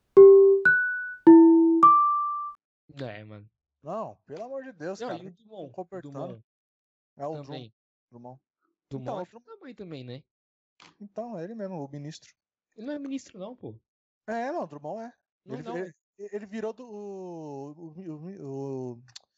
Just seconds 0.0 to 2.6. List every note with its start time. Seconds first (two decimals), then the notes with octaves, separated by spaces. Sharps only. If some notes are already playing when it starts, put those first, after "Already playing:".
0.17 G4
0.65 F#6
1.27 E4
1.83 D6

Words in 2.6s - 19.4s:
é, mano. Não, pelo amor de Deus, Não, cara. e o Dumont, um cobertando. Dumont É o. Drummond. Dumont Então, é mãe também, né? Então, é ele mesmo, o ministro. Ele não é ministro, não, pô. É, não, o Drummond é. Não, ele, não. ele- ele virou do, o, o, o,